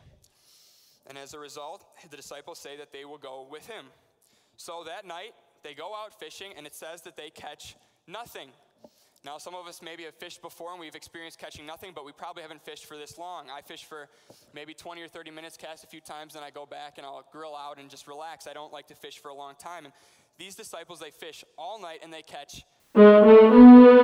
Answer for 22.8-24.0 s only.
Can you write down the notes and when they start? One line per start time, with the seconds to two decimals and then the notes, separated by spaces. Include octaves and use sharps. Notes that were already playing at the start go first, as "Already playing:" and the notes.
22.96 G#3
23.25 A3
23.53 B3